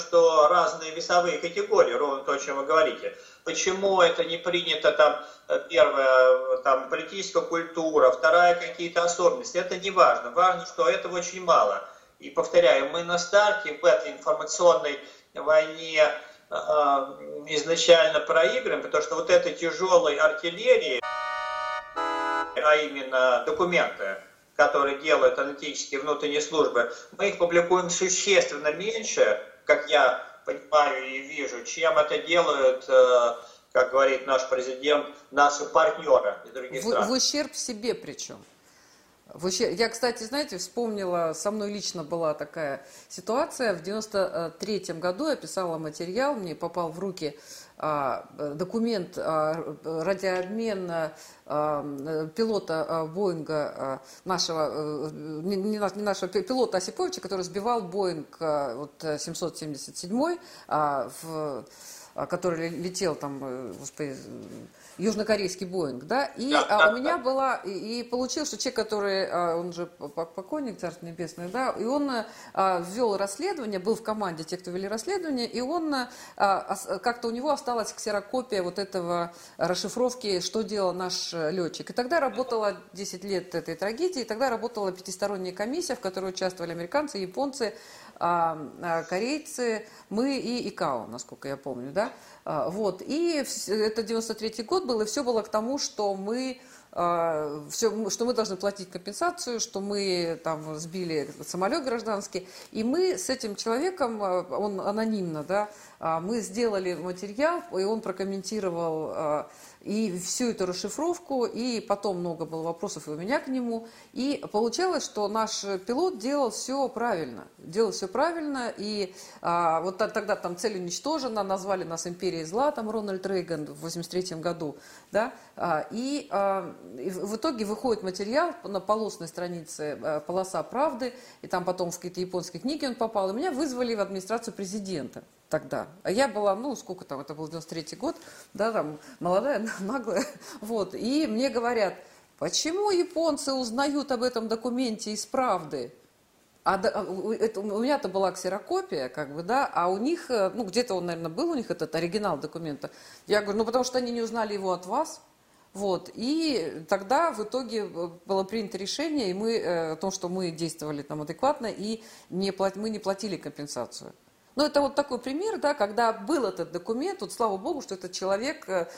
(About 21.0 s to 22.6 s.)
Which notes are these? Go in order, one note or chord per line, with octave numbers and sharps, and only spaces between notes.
D5 D#5 F#5 A#5
D4 E4 G#4 B4 E6 F#6